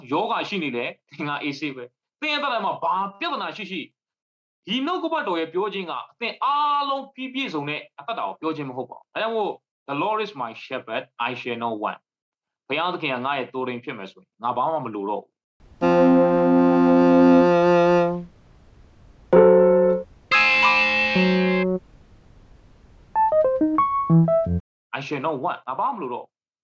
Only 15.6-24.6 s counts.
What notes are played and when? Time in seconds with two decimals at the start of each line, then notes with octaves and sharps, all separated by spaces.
15.82 F3 C4
19.33 F#3 A4 C5
20.32 C5 G#5 D#6 E6 G#6 E7
20.63 B5 C6 D6
21.15 F#3
23.16 A5
23.32 D#5
23.44 C5
23.61 D#4
23.78 C#6
24.10 E3
24.28 E5
24.46 F2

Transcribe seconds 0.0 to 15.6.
ယောဂရှိနေတယ်သင်ကအေးဆေးပဲသင်ရဲ့သက်တာမှာဘာပြဿနာရှိရှိဒီနှုတ်ကပတ်တော်ရဲ့ပြောခြင်းကအသင်အားလုံးပြည့်ပြည့်စုံတဲ့အသက်တာကိုပြောခြင်းမဟုတ်ပါဘူးအဲကြောင့်မို့ the lord is my shepherd i shall not want ဘုရားသခင်ကငါ့ရဲ့တိုးရင်ဖြစ်မယ်ဆိုရင်ငါဘာမှမလိုတော့